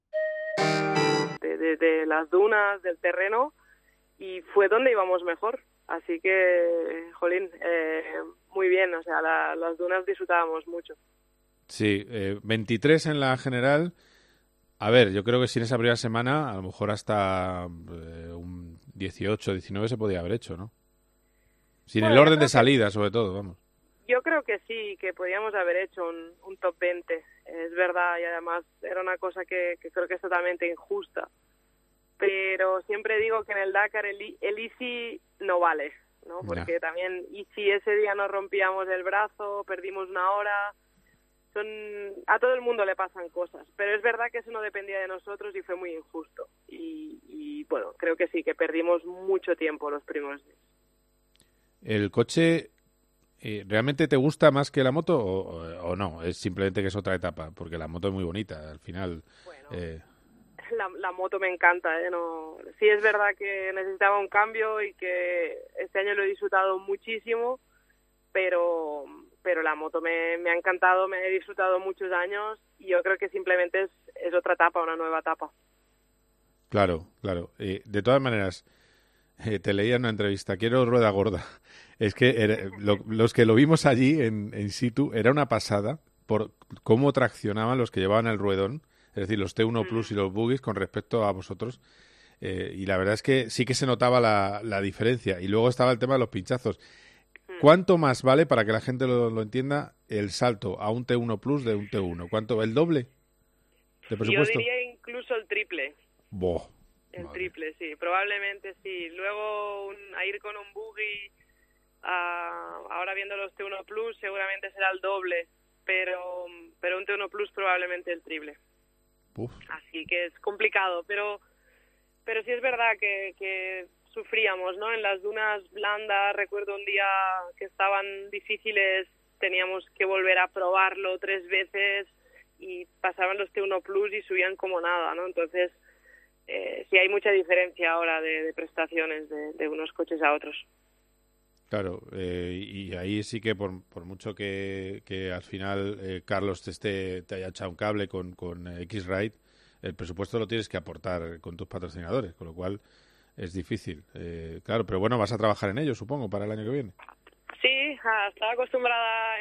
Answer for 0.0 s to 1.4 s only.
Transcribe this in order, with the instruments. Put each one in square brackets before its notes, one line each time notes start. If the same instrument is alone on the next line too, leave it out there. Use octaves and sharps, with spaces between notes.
[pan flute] D#5
[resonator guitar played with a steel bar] D#3 G3 [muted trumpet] C4 [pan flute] G5
[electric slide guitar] D3 E3 A4 [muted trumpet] B5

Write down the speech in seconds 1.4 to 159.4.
de, de- de las dunas, del terreno, y fue donde íbamos mejor. Así que, jolín, eh, muy bien, o sea, la- las dunas disfrutábamos mucho. Sí, eh, 23 en la general. A ver, yo creo que sin esa primera semana, a lo mejor hasta eh, un 18, 19 se podía haber hecho, ¿no? Sin Bueno, el orden de que- salida, sobre todo, vamos. Yo creo que sí, que podíamos haber hecho un, un top 20. Es verdad, y además era una cosa que, que creo que es totalmente injusta. Pero siempre digo que en el Dakar el, el easy no vale, ¿no? Porque también, y si ese día nos rompíamos el brazo, perdimos una hora, son a todo el mundo le pasan cosas. Pero es verdad que eso no dependía de nosotros y fue muy injusto. Y, y bueno, creo que sí, que perdimos mucho tiempo los primeros días. ¿El coche eh, realmente te gusta más que la moto o, o- no? Es simplemente que es otra etapa, porque la moto es muy bonita, al final. eh, la, la moto me encanta, ¿eh? No, sí es verdad que necesitaba un cambio y que este año lo he disfrutado muchísimo, pero pero la moto me, ha encantado, me he disfrutado muchos años y yo creo que simplemente es, es otra etapa, una nueva etapa. Claro, claro. Eh, de todas maneras, eh, te leía en una entrevista, quiero rueda gorda. Es que lo- los que lo vimos allí en situ era una pasada por cómo traccionaban los que llevaban el ruedón, es decir, los T1 Plus y los Buggies con respecto a vosotros. Eh, y la verdad es que sí que se notaba la, la diferencia. Y luego estaba el tema de los pinchazos. ¿Cuánto más vale, para que la gente lo, lo entienda, el salto a un T1 Plus de un T1? ¿Cuánto? ¿El doble de Yo presupuesto? diría incluso el triple. Boh. El triple, sí, probablemente sí. Luego un- a ir con un buggy, a- ahora viendo los T1 Plus, seguramente será el doble, pero, pero un T1 Plus probablemente el triple. Así que es complicado, pero, pero sí es verdad que, que sufríamos, ¿no? En las dunas blandas, recuerdo un día que estaban difíciles, teníamos que volver a probarlo tres veces y pasaban los T1 Plus y subían como nada, ¿no? Entonces, eh, sí hay mucha diferencia ahora de, prestaciones de unos coches a otros. Claro, eh, y ahí sí que por, por mucho que, que al final eh, Carlos te, esté, te haya echado un cable con, con X-Ride, el presupuesto lo tienes que aportar con tus patrocinadores, con lo cual es difícil. Eh, claro, pero bueno, vas a trabajar en ello, supongo, para el año que viene. Sí, ah, estaba acostumbrada